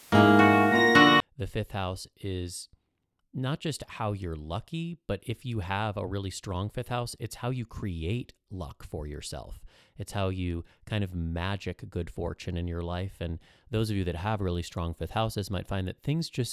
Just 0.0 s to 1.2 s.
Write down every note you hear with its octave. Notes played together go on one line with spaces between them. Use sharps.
G#2 A#3 E4 G#4
F#4
A#3 F4 A#6
D3 F#4 F#5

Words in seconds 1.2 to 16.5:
the fifth house is not just how you're lucky, but if you have a really strong fifth house, it's how you create luck for yourself. It's how you kind of magic good fortune in your life. And those of you that have really strong fifth houses might find that things just